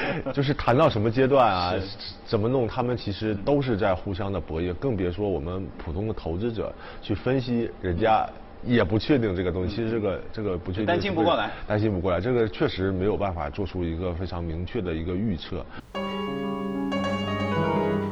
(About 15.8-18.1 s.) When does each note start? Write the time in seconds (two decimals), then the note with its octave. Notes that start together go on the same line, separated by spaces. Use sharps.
15.94 G3 C#5
16.11 G#4
16.27 C#3
16.43 G3
16.60 G3
16.75 C#4
16.92 G2 C#5
17.04 C#5
17.07 G#3
17.23 G2 D#5
17.40 G#3 C#5
17.52 B4
17.56 E3
17.64 A#4
17.72 G2 G#4
17.88 G3